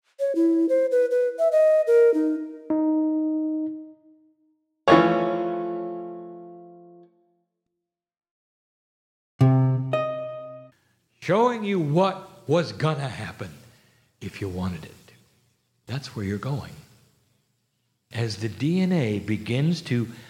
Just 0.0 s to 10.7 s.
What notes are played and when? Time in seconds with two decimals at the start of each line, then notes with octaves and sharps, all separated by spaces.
0.20 C#5
0.35 E4
0.69 C5
0.92 B4
1.11 B4
1.39 E5
1.52 D#5
1.87 A#4
2.14 D#4
2.70 D#4
4.88 E3 F3 A3 C#4 C#5
9.41 C3
9.93 D#5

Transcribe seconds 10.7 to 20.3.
showing you what was going to happen if you wanted it. That's where you're going. As the DNA begins to